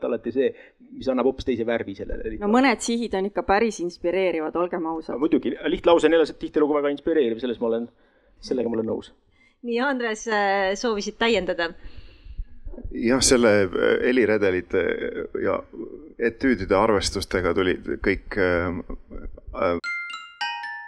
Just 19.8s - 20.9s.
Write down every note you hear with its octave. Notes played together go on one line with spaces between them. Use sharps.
F6 C7
E6 F7
G#5 A#5 G6 A#6 D#7 F#7
A6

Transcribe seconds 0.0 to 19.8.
alati see, mis annab hoopis teise värvi sellele. no mõned sihid on ikka päris inspireerivad, olgem ausad. muidugi, lihtlause on jälle tihtilugu väga inspireeriv, selles ma olen, sellega ma olen nõus nii, Andres, soovisid täiendada? jah, selle äh, heliredelite ja etüüdide arvestustega tulid kõik äh, äh,